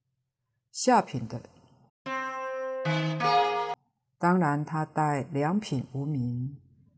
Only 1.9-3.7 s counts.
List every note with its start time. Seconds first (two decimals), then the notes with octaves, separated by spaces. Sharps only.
2.06 C4
2.85 D#3
3.20 A#3 G#4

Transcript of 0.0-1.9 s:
下品的。